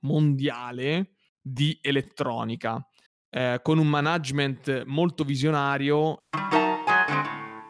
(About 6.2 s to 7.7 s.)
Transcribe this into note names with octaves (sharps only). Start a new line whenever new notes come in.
D#3 G3
F#3 D#4 A#4 C5 E5 A5
F#3 G#3 G#4 G#5
D3 G3 G#3 C4
A2